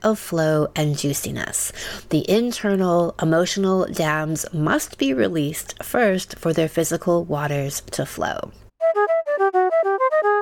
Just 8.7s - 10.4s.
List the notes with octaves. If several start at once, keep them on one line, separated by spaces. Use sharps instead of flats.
E5
G#4
E5
D5
G4
F#4
E5
G4
C5
D#5
G#4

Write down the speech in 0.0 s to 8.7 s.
of flow and juiciness. The internal emotional dams must be released first for their physical waters to flow.